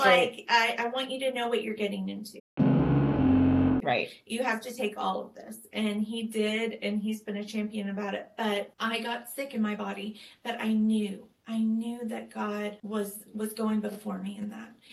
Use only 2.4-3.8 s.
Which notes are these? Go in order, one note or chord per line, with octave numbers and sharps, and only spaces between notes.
C#3 E3 G#3 C4
C#2 C#3 D4
F#1 C4